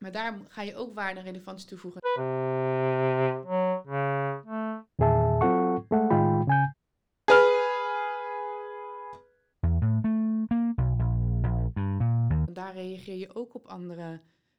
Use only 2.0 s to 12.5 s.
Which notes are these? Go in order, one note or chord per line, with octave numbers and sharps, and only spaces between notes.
B4
C3
F#3
C#3
A3
E2 A#2 D#3 G#4 E5 A5
F#3 C4 F4 A4 F#5 C#6
G#3 A3 F#5
A2 D#3 G#3 F4 G5 B5
C#3 G#5 G6
G#4 B4 F6
E2
A2
A3
A#3
B1
A#1
A#1
G2
A#2
D#2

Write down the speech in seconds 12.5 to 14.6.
En daar reageer je ook op andere